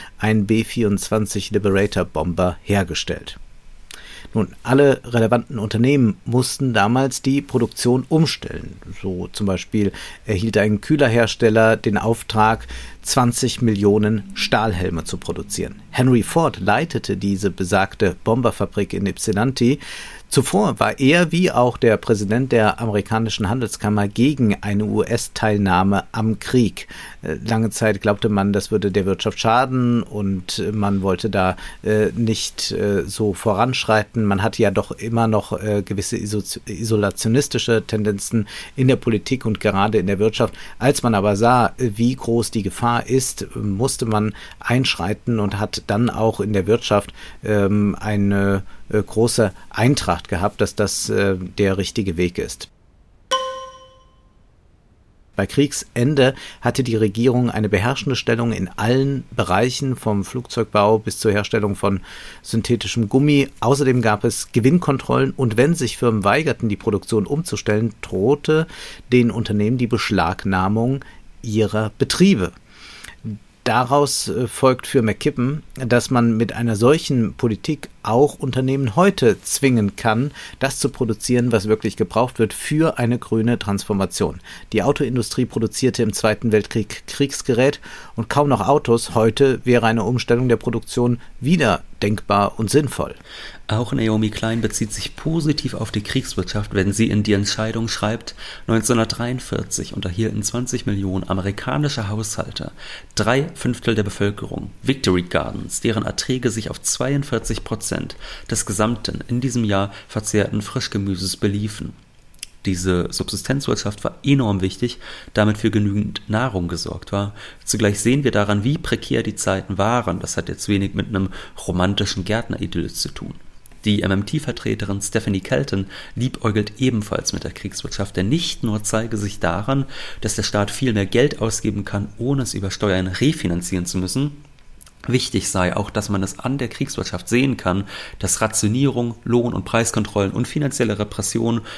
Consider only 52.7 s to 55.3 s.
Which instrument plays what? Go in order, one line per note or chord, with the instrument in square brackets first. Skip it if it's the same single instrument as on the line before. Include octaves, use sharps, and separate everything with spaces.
[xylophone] C5 C6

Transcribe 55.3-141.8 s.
Bei Kriegsende hatte die Regierung eine beherrschende Stellung in allen Bereichen, vom Flugzeugbau bis zur Herstellung von synthetischem Gummi. Außerdem gab es Gewinnkontrollen und wenn sich Firmen weigerten, die Produktion umzustellen, drohte den Unternehmen die Beschlagnahmung ihrer Betriebe. Daraus äh, folgt für McKippen, dass man mit einer solchen Politik auch Unternehmen heute zwingen kann, das zu produzieren, was wirklich gebraucht wird für eine grüne Transformation. Die Autoindustrie produzierte im Zweiten Weltkrieg Kriegsgerät und kaum noch Autos. Heute wäre eine Umstellung der Produktion wieder denkbar und sinnvoll. Auch Naomi Klein bezieht sich positiv auf die Kriegswirtschaft, wenn sie in die Entscheidung schreibt, 1943 unterhielten 20 Millionen amerikanische Haushalte, drei Fünftel der Bevölkerung, Victory Gardens, deren Erträge sich auf 42 Prozent des gesamten in diesem Jahr verzehrten Frischgemüses beliefen. Diese Subsistenzwirtschaft war enorm wichtig, damit für genügend Nahrung gesorgt war. Zugleich sehen wir daran, wie prekär die Zeiten waren. Das hat jetzt wenig mit einem romantischen Gärtneridyll zu tun. Die MMT-Vertreterin Stephanie Kelton liebäugelt ebenfalls mit der Kriegswirtschaft, denn nicht nur zeige sich daran, dass der Staat viel mehr Geld ausgeben kann, ohne es über Steuern refinanzieren zu müssen, Wichtig sei auch, dass man es an der Kriegswirtschaft sehen kann, dass Rationierung, Lohn- und Preiskontrollen und finanzielle Repression